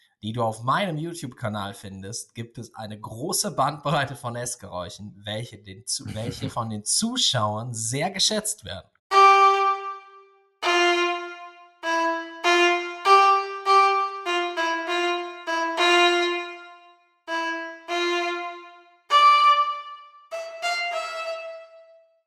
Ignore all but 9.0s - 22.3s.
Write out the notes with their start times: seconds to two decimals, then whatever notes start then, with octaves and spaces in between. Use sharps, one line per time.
9.11 G4
10.63 F4
11.84 E4
12.44 F4
13.05 G4
13.66 G4
14.26 F4
14.57 E4
14.88 F4
15.47 E4
15.78 F4
17.29 E4
17.89 F4
19.10 D5
20.32 E5
20.63 F5
20.93 E5